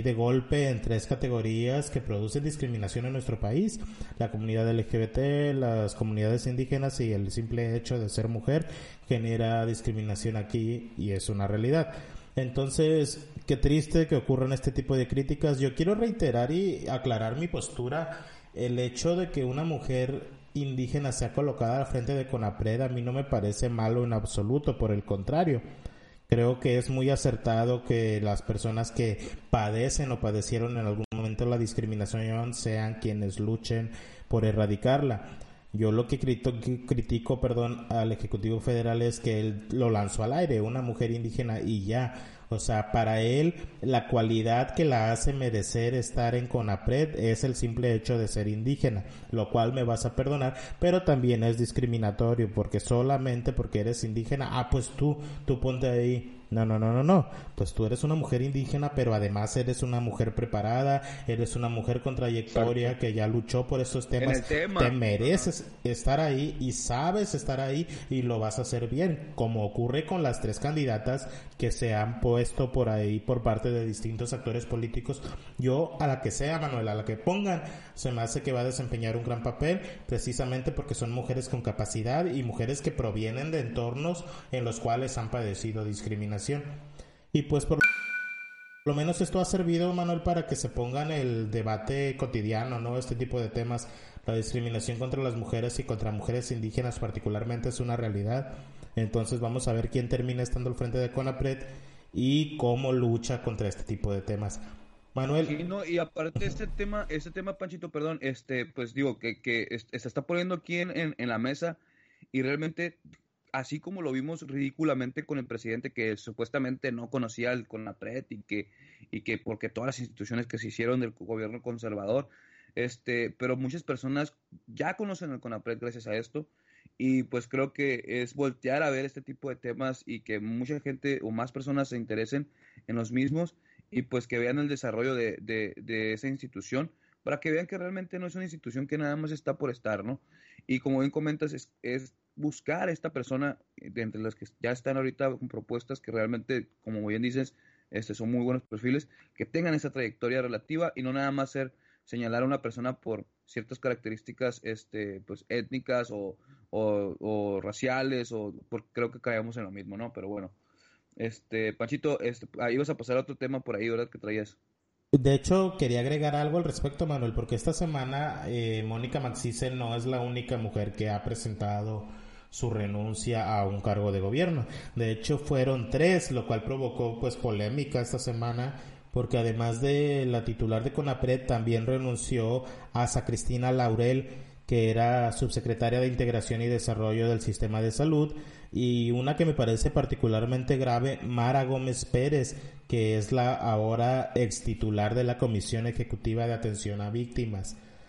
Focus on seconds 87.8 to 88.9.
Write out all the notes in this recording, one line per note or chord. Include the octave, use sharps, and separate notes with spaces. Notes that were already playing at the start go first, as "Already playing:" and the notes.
F#6 D7